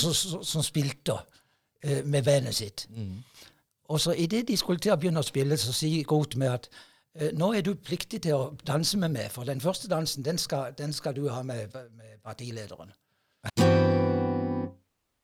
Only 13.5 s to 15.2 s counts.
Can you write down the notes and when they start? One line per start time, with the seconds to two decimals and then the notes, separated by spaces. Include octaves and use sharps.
13.57 G2 E3 B3 C4 F#4 G5